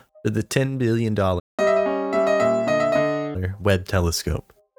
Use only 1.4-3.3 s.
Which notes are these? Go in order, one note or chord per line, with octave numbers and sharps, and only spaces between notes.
G3 D#5
E5
D#5
C#4
G3 E5
D#5
A#2 E5
D3 D#5
E5
D3 D#5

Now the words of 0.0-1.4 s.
the $10 billion